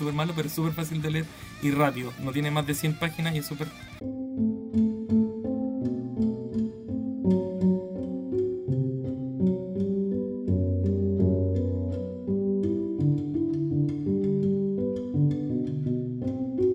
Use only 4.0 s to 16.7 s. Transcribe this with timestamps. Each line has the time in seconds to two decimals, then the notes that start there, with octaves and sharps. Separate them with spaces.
4.01 C4
4.37 A3
4.73 A3
5.09 A3
5.44 C4
5.81 B2
6.17 A3
6.52 A3
6.88 C4
7.24 F#3
7.61 F#3
7.95 C4
8.32 F#4
8.68 C3
9.04 C4
9.40 F#3
9.75 G3
10.11 B3
10.47 F#2
10.83 G3
11.19 F#2
11.55 B3
11.91 B3
12.27 G3
12.63 E4
12.98 D3
13.34 E4
13.71 D3
14.06 G3
14.42 G3
14.78 B3
15.14 D3
15.49 B2
15.86 B2
16.22 C4
16.58 F#4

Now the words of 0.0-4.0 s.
súper malo, pero es súper fácil de leer y rápido. No tiene más de 100 páginas y es súper